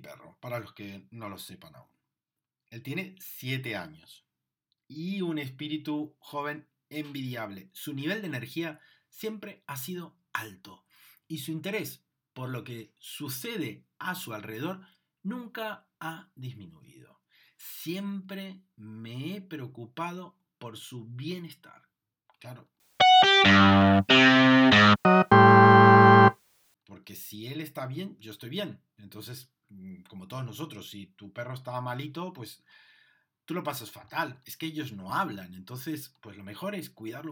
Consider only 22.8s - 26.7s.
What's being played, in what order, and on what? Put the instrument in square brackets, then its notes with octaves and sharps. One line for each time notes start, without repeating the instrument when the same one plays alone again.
[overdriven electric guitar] F#5
G4
G2
C3
G#2
[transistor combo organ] F#3 D#5
A2 G3 G4 C6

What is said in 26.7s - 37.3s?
porque si él está bien, yo estoy bien. Entonces, mm, como todos nosotros, si tu perro está malito, pues tú lo pasas fatal. Es que ellos no hablan. Entonces, pues lo mejor es cuidarlo